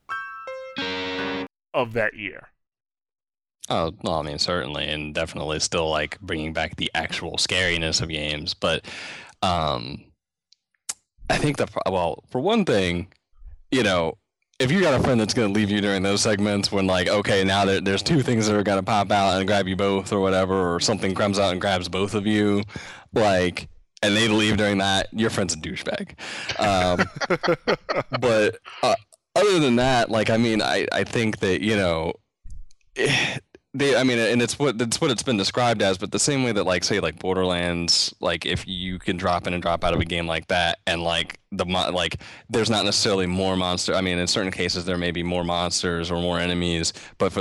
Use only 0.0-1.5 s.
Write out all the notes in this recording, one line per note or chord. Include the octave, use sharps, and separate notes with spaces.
C#6 E6 G6
C5
C#4 A#4 G6
C#2 G3 F#6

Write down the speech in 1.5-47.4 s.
of that year Oh, well, I mean, certainly, and definitely still like bringing back the actual scariness of games. But um, I think the well, for one thing, you know, if you got a friend that's going to leave you during those segments when like, okay, now there, there's two things that are going to pop out and grab you both or whatever, or something comes out and grabs both of you, like, and they leave during that, your friend's a douchebag. Um, but uh, other than that, like I mean, I I think that you know, they I mean, and it's what it's what it's been described as. But the same way that like say like Borderlands, like if you can drop in and drop out of a game like that, and like the like there's not necessarily more monster. I mean, in certain cases there may be more monsters or more enemies, but for